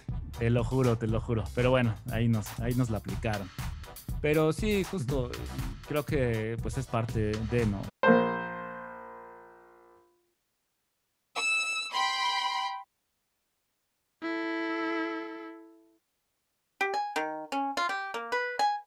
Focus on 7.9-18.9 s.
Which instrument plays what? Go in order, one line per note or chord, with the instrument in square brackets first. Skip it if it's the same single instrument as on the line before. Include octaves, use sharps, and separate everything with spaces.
[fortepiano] A#1 A#3 C5
[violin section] E6
G5 B5 C6
[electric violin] E4 A4
[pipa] G4
G#5
D#3
C#4
F4
G4
A#3
B4
G#5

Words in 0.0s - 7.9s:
Te lo juro, te lo juro. Pero bueno, ahí nos, ahí nos la aplicaron. Pero sí, justo, creo que pues es parte de, ¿no?